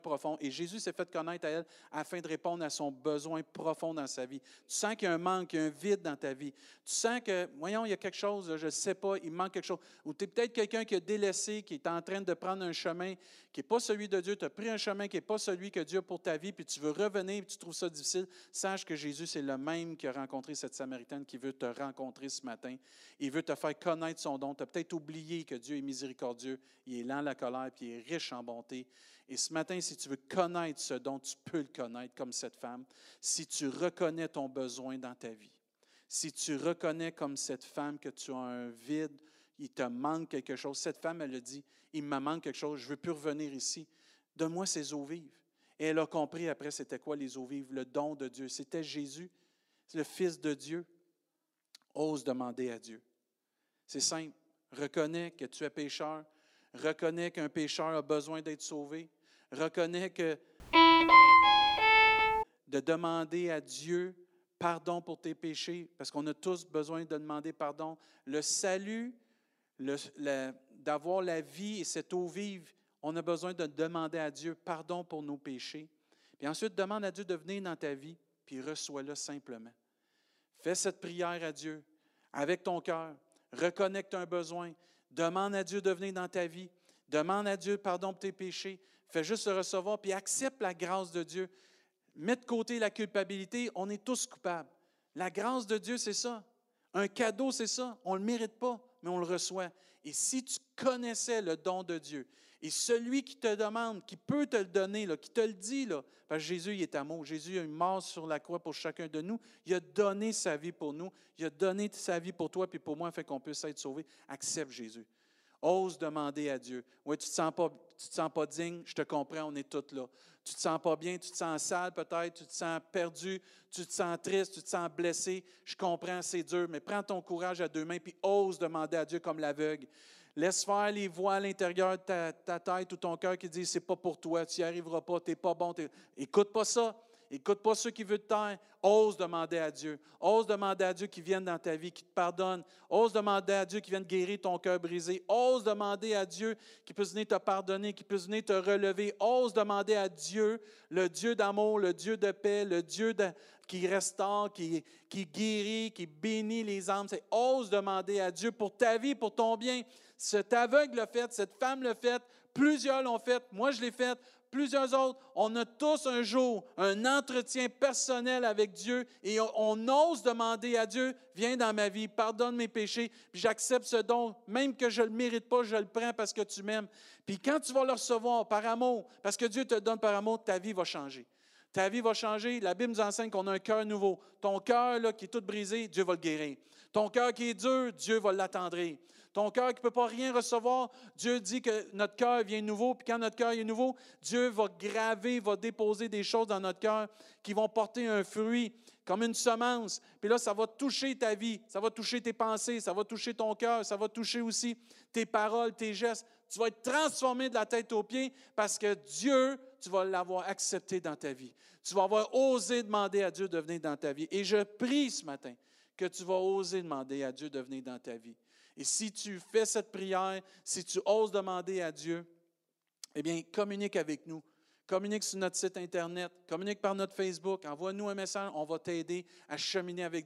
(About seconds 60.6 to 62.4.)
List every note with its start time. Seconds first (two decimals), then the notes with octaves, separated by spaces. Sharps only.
60.74 E4
61.11 C6
61.43 G#5
61.80 A4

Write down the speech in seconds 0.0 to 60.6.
profond, et Jésus s'est fait connaître à elle afin de répondre à son besoin profond dans sa vie. Tu sens qu'il y a un manque, qu'il y a un vide dans ta vie. Tu sens que, voyons, il y a quelque chose, je ne sais pas, il manque quelque chose. Ou tu es peut-être quelqu'un qui a délaissé, qui est en train de prendre un chemin qui n'est pas celui de Dieu. Tu as pris un chemin qui n'est pas celui que Dieu a pour ta vie, puis tu veux revenir, puis tu trouves ça difficile. Sache que Jésus, c'est le même qui a rencontré cette samaritaine qui veut te rencontrer ce matin. Il veut te faire connaître son don. Tu as peut-être oublié que Dieu est miséricordieux, il est lent à la colère, puis il est riche en bonté. Et ce matin, si tu veux connaître ce don, tu peux le connaître comme cette femme. Si tu reconnais ton besoin dans ta vie, si tu reconnais comme cette femme que tu as un vide, il te manque quelque chose. Cette femme, elle a dit, il me manque quelque chose, je ne veux plus revenir ici. Donne-moi ces eaux vives. Et elle a compris après c'était quoi les eaux vives, le don de Dieu. C'était Jésus, le Fils de Dieu. Ose demander à Dieu. C'est simple. Reconnais que tu es pécheur. Reconnais qu'un pécheur a besoin d'être sauvé. Reconnais que